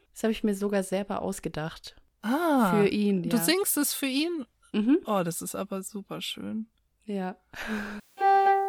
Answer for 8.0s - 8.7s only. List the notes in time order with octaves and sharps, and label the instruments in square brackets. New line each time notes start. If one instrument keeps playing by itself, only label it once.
[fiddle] G4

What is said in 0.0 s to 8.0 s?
das habe ich mir sogar selber ausgedacht. Ah. Für ihn, Du ja. singst es für ihn? Mhm. Oh, das ist aber super schön. Ja.